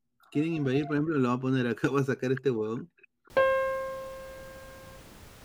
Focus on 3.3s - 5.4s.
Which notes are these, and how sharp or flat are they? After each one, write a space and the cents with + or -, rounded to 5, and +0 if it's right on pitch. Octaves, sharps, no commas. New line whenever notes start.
C5 +25